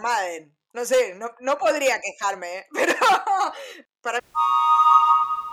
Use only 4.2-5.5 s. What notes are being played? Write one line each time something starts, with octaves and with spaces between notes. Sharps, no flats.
A#5 C#6 D#6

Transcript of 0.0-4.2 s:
Madden. No sé, no, no podría quejarme, ¿eh? pero para